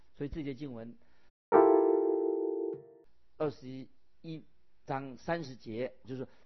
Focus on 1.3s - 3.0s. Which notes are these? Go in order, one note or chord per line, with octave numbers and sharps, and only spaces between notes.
E4 F4 G4 A4 A#4